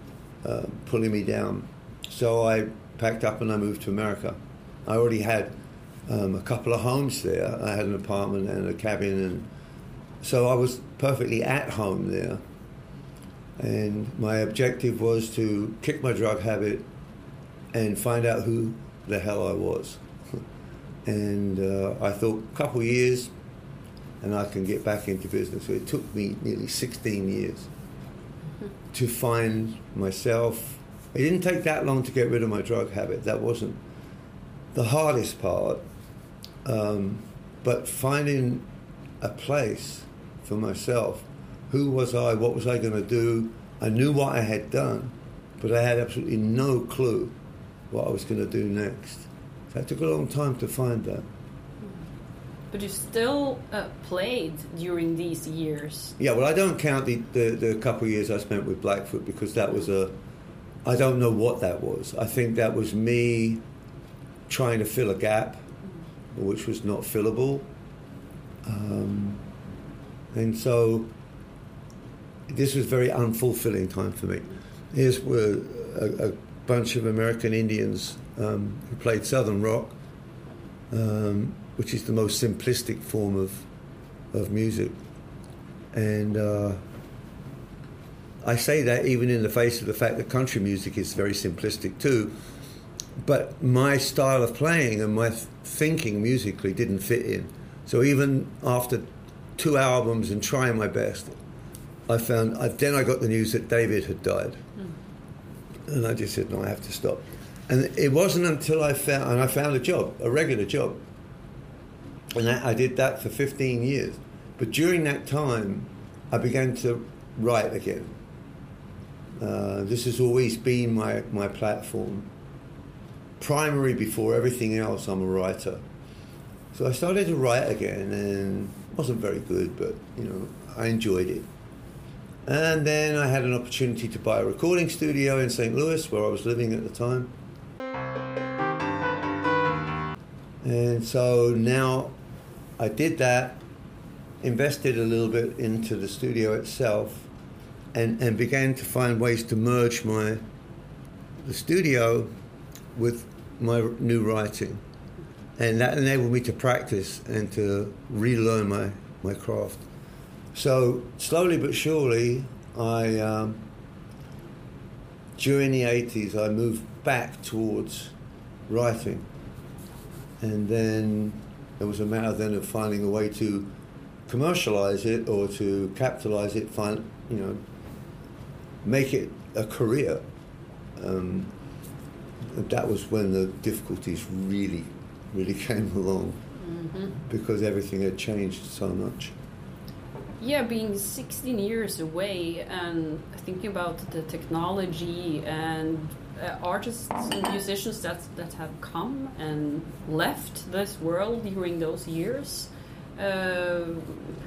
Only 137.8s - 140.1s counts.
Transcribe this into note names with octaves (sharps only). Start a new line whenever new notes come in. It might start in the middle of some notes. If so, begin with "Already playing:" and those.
Already playing: C4
C2
C4
C4
D#3 G4
G2
G1 B4
G2
D#3 B4
D#2
D#2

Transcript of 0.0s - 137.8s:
uh, pulling me down. So I packed up and I moved to America. I already had um, a couple of homes there. I had an apartment and a cabin, and so I was perfectly at home there. And my objective was to kick my drug habit and find out who the hell I was. and uh, I thought a couple of years, and I can get back into business. So it took me nearly 16 years to find myself. It didn't take that long to get rid of my drug habit. That wasn't the hardest part. Um, but finding a place for myself. Who was I? What was I going to do? I knew what I had done, but I had absolutely no clue what I was going to do next. So it took a long time to find that. But you still uh, played during these years. Yeah, well, I don't count the, the, the couple of years I spent with Blackfoot because that was a. I don't know what that was. I think that was me trying to fill a gap which was not fillable. Um, and so this was very unfulfilling time for me. Here's were a, a bunch of American Indians um, who played Southern rock, um, which is the most simplistic form of of music, and uh, I say that even in the face of the fact that country music is very simplistic too. But my style of playing and my thinking musically didn't fit in. So even after two albums and trying my best, I found I, then I got the news that David had died, mm. and I just said no, I have to stop. And it wasn't until I found and I found a job, a regular job, and I, I did that for 15 years. But during that time, I began to write again. Uh, this has always been my, my platform primary before everything else, I'm a writer. So I started to write again, and wasn't very good, but you know, I enjoyed it. And then I had an opportunity to buy a recording studio in St. Louis, where I was living at the time.